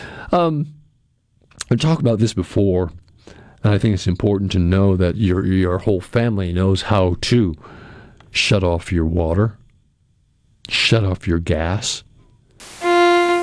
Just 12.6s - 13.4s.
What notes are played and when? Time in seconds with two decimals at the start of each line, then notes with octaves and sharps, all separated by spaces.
12.82 F4